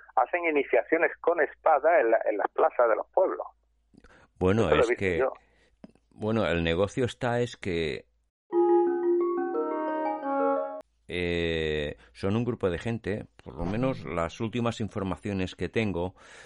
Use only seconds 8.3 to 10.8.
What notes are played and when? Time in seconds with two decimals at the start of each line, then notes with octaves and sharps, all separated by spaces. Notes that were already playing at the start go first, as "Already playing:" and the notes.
8.53 F4 G#4
8.69 F4
8.87 C#4
9.03 F4
9.21 G4
9.37 C#4
9.54 D#4 A#4
9.71 G4
9.88 C#5
10.05 G#5
10.23 C#4 C#5
10.40 A#4
10.56 D#5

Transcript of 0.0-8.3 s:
hacen iniciaciones con espada en, en las plazas de los pueblos. Bueno, es que... Bueno, el negocio está es que